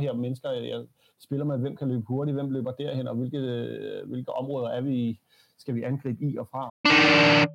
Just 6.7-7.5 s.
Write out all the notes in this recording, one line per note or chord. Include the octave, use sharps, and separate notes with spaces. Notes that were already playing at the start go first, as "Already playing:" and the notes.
D#3 D4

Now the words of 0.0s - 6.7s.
her mennesker, jeg spiller med, hvem kan løbe hurtigt, hvem løber derhen, og hvilke, øh, hvilke områder er vi, skal vi angribe i og fra